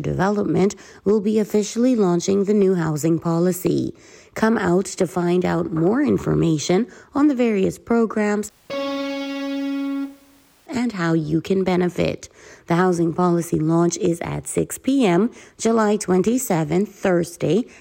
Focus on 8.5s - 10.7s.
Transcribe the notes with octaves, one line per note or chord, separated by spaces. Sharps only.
C#4 C#5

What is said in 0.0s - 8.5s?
Development will be officially launching the new housing policy. Come out to find out more information on the various programs